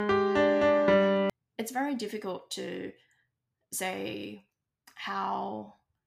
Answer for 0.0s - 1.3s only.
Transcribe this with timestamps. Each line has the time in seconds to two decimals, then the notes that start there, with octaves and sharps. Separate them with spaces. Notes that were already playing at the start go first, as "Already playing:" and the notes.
Already playing: G#3
0.09 G4
0.35 D4
0.61 D4
0.88 G3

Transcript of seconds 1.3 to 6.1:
it's very difficult to say how